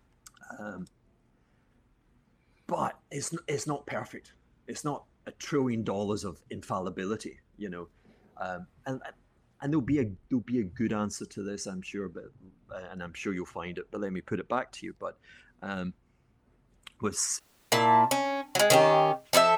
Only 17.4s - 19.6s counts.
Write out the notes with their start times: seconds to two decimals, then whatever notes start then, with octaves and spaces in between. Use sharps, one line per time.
17.72 A#2 A#3 E4 A5
18.11 C#4
18.55 F#3 G#3
18.70 D#3 C#4 G4
19.33 F3 A4 B4 E5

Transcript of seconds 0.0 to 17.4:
Um, but it's it's not perfect. It's not a trillion dollars of infallibility, you know. Um, and and there'll be a there'll be a good answer to this, I'm sure, but and I'm sure you'll find it. But let me put it back to you. But um, with